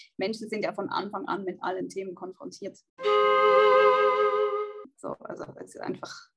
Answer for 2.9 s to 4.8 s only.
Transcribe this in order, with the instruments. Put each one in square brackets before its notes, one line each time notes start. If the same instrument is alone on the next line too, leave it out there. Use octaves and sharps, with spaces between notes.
[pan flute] G#4 [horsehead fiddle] C5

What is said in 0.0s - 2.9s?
Menschen sind ja von Anfang an mit allen Themen konfrontiert.